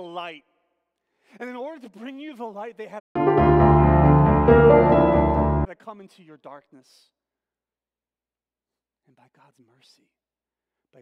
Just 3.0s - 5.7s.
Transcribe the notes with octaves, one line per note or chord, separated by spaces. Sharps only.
D3 F4
G4
D2 F4
D2
F3
D3
D2
D2 A#3 A#4
F3 D4 D5
D3 E4 E5
D2 D4 D5
D2